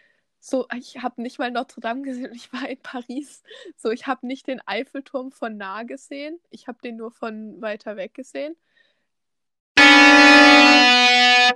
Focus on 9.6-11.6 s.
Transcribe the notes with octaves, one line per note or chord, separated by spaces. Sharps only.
B3 C#4 D4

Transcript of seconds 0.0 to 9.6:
So, ich habe nicht mal Notre Dame gesehen ich war in Paris. So, ich habe nicht den Eiffelturm von nah gesehen. Ich habe den nur von weiter weg gesehen.